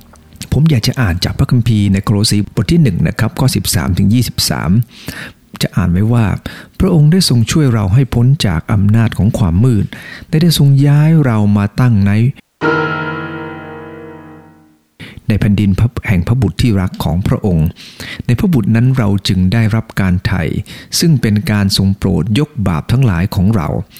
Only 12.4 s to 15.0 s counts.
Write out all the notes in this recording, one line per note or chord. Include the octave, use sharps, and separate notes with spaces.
F#1 D#3 E3 A#4 E6 F6